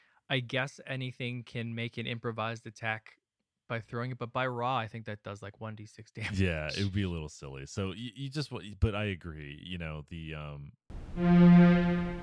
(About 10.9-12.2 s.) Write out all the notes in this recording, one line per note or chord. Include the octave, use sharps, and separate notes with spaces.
F3